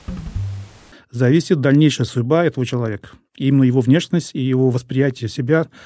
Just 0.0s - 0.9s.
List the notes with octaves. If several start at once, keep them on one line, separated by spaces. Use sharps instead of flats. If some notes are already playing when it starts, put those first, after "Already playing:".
F3
D#3
A3
G2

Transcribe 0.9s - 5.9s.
зависит дальнейшая судьба этого человека. Именно его внешность и его восприятие себя